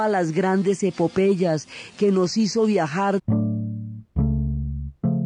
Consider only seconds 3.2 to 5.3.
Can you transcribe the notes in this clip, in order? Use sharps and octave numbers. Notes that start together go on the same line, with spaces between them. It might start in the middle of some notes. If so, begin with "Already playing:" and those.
A2 F#3 A3 D4
C#2 C#3 F3 A3
C#3 F3 A3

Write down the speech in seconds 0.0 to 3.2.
a las grandes epopeyas, que nos hizo viajar